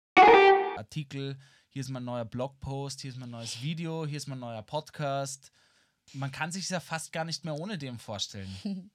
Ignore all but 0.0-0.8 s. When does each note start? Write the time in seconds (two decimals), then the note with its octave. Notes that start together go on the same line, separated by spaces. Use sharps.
0.18 F#4
0.23 G#4
0.29 A#4
0.34 G4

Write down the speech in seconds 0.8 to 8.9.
Artikel, hier ist mein neuer Blogpost, hier ist mein neues Video, hier ist mein neuer Podcast. Man kann sich ja fast gar nicht mehr ohne dem vorstellen.